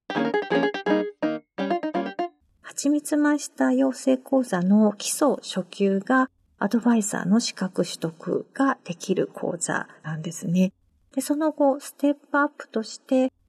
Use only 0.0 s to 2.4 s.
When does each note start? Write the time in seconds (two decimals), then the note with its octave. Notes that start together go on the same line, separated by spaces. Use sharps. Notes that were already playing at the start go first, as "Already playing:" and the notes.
0.10 G4
0.15 D#3 A#3 C#4 G#4
0.25 A#4
0.34 G#4
0.42 G4
0.50 F3 A#3 C#4 G#4
0.63 G#4
0.74 G4
0.86 G3 A#3 D#4 G#4
1.22 D#3 A#3 D#4
1.58 G3 C#4 G4
1.70 F4
1.83 D#4
1.94 G3 A#3 C#4 F4
2.06 G4
2.19 F4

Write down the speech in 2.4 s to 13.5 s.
蜂蜜マイスター養成講座の基礎初級がアドバイザーの資格取得ができる講座なんですね。で、その後、ステップアップとして、